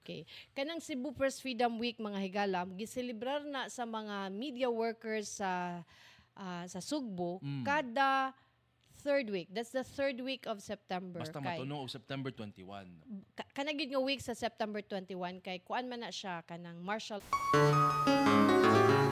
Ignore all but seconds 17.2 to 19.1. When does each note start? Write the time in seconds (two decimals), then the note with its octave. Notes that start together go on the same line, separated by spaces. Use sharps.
17.33 C#6
17.53 D3
17.73 D#6
17.90 D#6
18.07 C#4
18.26 G#2
18.49 F#4
18.63 A2
18.75 G4
18.89 C#3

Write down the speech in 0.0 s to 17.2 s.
Okay. Kanang Cebu Press Freedom Week mga higala, giselebrar na sa mga media workers sa ah, sa Sugbo Mm. kada third week. That's the third week of September. Basta kay, matuno og September 21. ka- kanang gid nga week sa September 21 kay kuan man na siya kanang martial